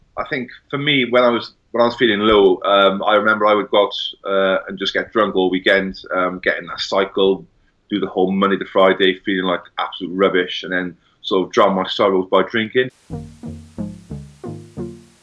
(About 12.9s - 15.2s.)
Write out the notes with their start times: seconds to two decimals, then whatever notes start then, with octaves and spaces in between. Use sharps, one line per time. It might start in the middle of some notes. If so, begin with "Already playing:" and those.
13.10 G#1 F#2 D#3 A#3
13.43 F2 D#3 A#3
13.77 A#1 G#2 F3 G#3
14.10 D2 D3 G#3
14.44 G#2 D#3 A#3 F4
14.77 F2 D3 F#3 A#3 F4